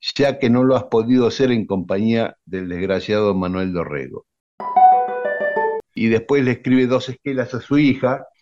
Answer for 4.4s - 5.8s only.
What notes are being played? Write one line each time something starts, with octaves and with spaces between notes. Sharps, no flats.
B5
F#5
B4
B4
D5
D5
A4